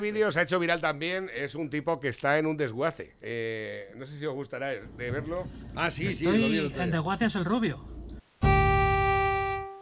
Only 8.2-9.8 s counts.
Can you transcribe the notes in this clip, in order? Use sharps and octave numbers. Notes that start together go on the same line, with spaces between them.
G1 D2 A2 G4